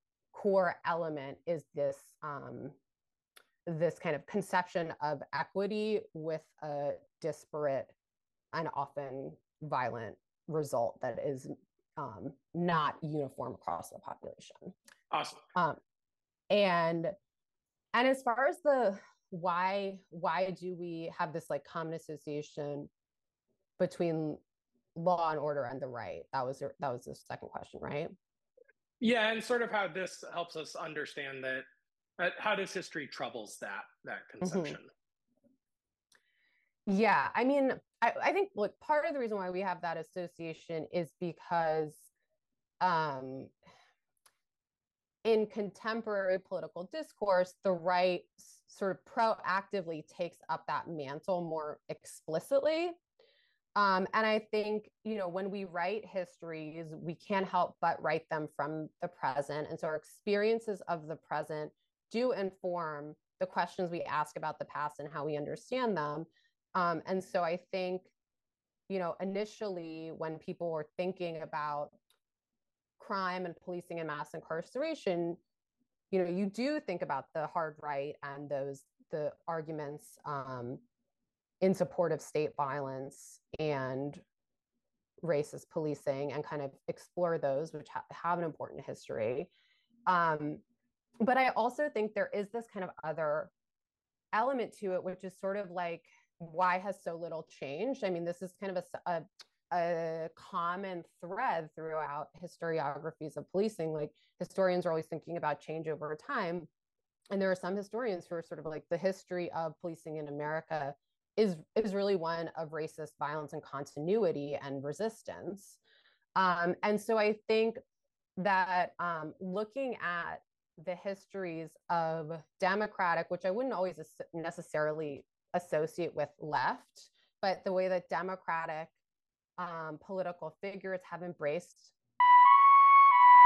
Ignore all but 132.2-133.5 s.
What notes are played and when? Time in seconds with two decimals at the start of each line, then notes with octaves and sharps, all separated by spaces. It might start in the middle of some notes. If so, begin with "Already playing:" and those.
Already playing: B5
132.45 C#6
133.11 B5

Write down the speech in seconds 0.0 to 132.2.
core element is this um, this kind of conception of equity with a disparate and often violent result that is um, not uniform across the population. Awesome. Um, and and as far as the why why do we have this like common association between law and order and the right? That was your that was the second question right? Yeah and sort of how this helps us understand that uh, how does history troubles that that conception? Mm-hmm. yeah i mean I, I think look part of the reason why we have that association is because um in contemporary political discourse, the right sort of proactively takes up that mantle more explicitly. Um, and I think, you know, when we write histories, we can't help but write them from the present. And so our experiences of the present do inform the questions we ask about the past and how we understand them. Um, and so I think, you know, initially when people were thinking about crime and policing and mass incarceration, you know, you do think about the hard right and those the arguments um, in support of state violence and racist policing and kind of explore those, which ha- have an important history. Um, but I also think there is this kind of other element to it, which is sort of like, why has so little changed? I mean, this is kind of a, a a common thread throughout historiographies of policing. Like historians are always thinking about change over time. And there are some historians who are sort of like the history of policing in America is is really one of racist violence and continuity and resistance. Um, and so I think that um, looking at the histories of democratic, which I wouldn't always necessarily associate with left, but the way that democratic um, political figures have embraced